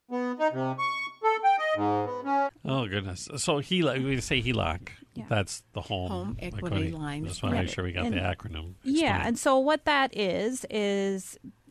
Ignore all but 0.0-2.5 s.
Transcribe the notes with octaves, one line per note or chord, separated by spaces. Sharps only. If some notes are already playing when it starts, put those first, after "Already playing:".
B3
D#4
C3
C#6
A4
G5
D#5
G#2
B3
C#4